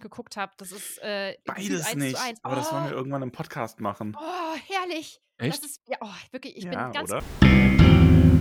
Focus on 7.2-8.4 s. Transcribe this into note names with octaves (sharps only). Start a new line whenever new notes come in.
C2 B2
G#1 E2 F#3 C4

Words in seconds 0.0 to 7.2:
geguckt habt. Das ist äh, Beides eins nicht. Zu eins. Aber das oh, wollen wir irgendwann im Podcast machen. oh, herrlich. Echt? Das ist, ja, oh, wirklich, ich bin Ja, ein ganz oder?